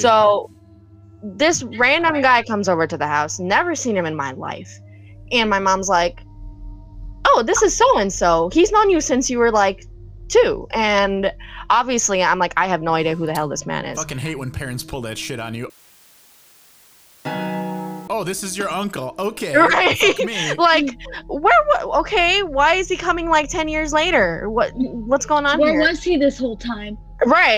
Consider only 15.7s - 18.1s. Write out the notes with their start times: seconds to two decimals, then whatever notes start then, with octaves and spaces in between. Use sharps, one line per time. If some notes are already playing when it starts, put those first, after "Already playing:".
17.25 D#3 F#3 B4 G#5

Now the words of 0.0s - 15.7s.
so this random guy comes over to the house, never seen him in my life. And my mom's like, Oh, this is so and so. He's known you since you were like two. And obviously, I'm like, I have no idea who the hell this man is. fucking hate when parents pull that shit on you.